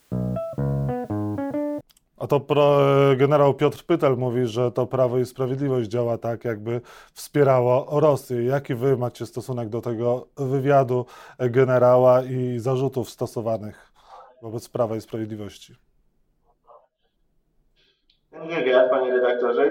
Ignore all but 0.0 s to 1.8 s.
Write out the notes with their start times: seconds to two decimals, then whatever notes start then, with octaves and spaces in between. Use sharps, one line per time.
0.12 B1
0.36 E5
0.58 C#2
0.89 B3
1.10 G#2
1.38 C#4
1.54 D4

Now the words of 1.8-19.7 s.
A to pro, generał Piotr Pytel mówi, że to Prawo i Sprawiedliwość działa tak, jakby wspierało Rosję. Jaki wy macie stosunek do tego wywiadu generała i zarzutów stosowanych? wobec Prawa i Sprawiedliwości? Ten wywiad, panie redaktorze,